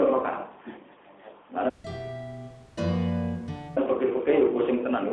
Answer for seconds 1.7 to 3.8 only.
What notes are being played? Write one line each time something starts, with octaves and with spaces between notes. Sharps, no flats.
B2 G4 E5
F#2 F3 A#3 F#4 B4 D5
D3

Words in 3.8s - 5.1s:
peke-peke ya pusing tenan.